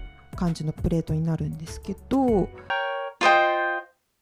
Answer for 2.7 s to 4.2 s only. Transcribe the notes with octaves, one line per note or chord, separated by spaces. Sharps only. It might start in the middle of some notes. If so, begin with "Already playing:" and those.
Already playing: A#4 C#5 G5
F4 C5 D#5 G5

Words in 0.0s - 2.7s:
感じのプレートになるんですけど